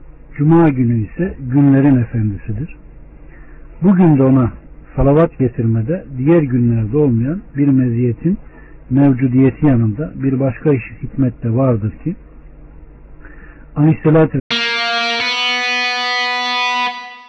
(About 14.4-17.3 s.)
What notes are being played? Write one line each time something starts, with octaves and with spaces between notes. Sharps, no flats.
A#3
B3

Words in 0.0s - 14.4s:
Cuma günü ise günlerin efendisidir. Bugün de ona salavat getirmede diğer günlerde olmayan bir meziyetin mevcudiyeti yanında bir başka iş hikmet de vardır ki Aleyhisselatü